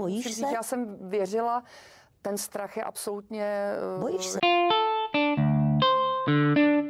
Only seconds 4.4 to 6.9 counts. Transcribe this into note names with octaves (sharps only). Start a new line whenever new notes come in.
F4
A4
D4
D2
C5
D3
D4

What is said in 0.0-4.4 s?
Bojíš se? Já jsem věřila, ten strach je absolutně eh, Bojíš se?